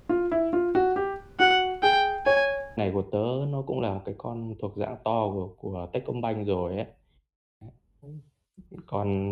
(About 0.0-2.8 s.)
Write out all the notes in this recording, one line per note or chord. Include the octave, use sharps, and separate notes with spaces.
F4
E4
F4
F#4
G4
F#4 F#5
G#4 G5
C#5 G#5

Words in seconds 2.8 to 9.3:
này của tớ nó cũng là cái con thuộc dạng to của của Techcombank rồi ấy còn